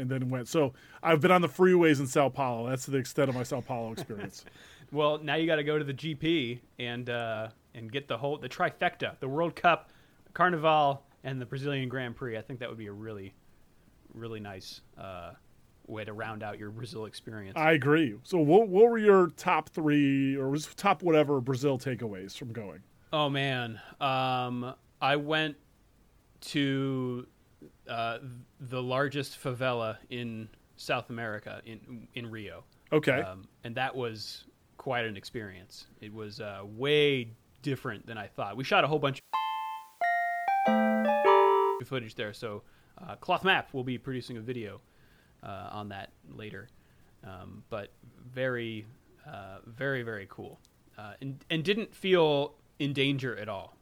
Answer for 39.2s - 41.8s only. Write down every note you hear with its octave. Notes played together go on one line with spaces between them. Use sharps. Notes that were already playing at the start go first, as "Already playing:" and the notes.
A5 C6
F5 A#6
G5
A3 C5 E5 G5
D5 G#5
G4 A4 A#5 B5 D6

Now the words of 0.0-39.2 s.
and then went. So I've been on the freeways in Sao Paulo. That's the extent of my Sao Paulo experience. Well, now you got to go to the GP and uh, and get the whole the trifecta: the World Cup, Carnival, and the Brazilian Grand Prix. I think that would be a really, really nice uh, way to round out your Brazil experience. I agree. So what what were your top three or was top whatever Brazil takeaways from going? Oh man, um, I went to uh, the largest favela in South America in in Rio, Okay. um, and that was quite an experience. It was uh, way different than I thought. We shot a whole bunch